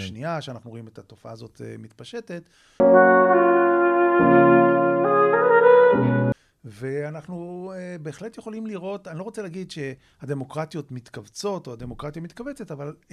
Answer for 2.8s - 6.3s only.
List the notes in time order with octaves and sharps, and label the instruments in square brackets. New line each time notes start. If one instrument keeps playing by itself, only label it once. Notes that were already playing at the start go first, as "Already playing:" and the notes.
Already playing: [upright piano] F#3 A#3 C#4
[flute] F#4
F#4
F4
[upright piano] C#3 F3 A#3 C#4
[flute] G#4
A#4
B4
A#4
B4
[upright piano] B2 G#3 C#4 G#4 C#5